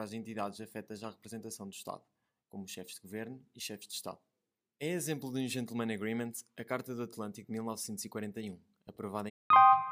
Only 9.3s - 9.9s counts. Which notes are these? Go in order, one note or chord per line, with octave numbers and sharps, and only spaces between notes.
G5 C6 D#6